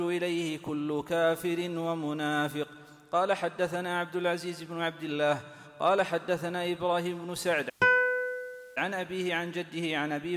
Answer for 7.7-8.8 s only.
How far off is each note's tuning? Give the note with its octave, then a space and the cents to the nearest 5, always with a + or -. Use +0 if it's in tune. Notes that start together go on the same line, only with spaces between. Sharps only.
B4 +25